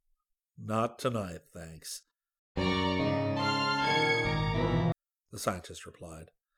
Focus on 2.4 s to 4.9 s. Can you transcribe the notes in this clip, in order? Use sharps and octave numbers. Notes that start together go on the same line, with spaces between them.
F#2 D5 A#5 C#6
G#2 C#3 D#4
A5 C6 F6
A#2 D#3 G#6 C#7
G#1 A#5 D6
B2 E3 F3 E4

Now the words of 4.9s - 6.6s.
the scientist replied.